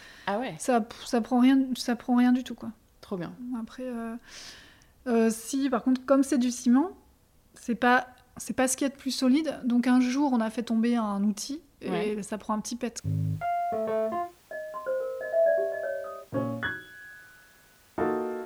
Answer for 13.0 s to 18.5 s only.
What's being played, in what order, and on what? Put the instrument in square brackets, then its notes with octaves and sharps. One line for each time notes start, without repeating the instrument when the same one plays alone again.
[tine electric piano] G#1
F5
A3
A3
F4
[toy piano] D#5
C6
C5
A#4
D#5
E5
D5
G4
D#5
C#5
D#6
[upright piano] A#2 C#4
F#6 G#6
A#3 D#4 F4 F#4 A4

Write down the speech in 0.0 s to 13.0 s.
ah ouais ça, ça, prend rien, ça prend rien du tout, quoi. Trop bien. Après, si, par contre, comme c'est du ciment, c'est pas. C'est pas ce qu'il y a de plus solide. Donc un jour, on a fait tomber un outil et ça prend un petit pet